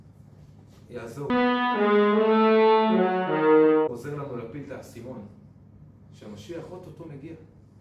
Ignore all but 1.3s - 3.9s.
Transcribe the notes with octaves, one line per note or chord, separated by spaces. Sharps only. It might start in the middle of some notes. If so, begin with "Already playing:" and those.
Already playing: B3
G#3
A3
F#3
D#3